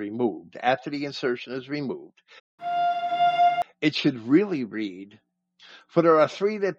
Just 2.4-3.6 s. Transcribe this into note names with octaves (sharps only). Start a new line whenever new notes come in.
F5
F5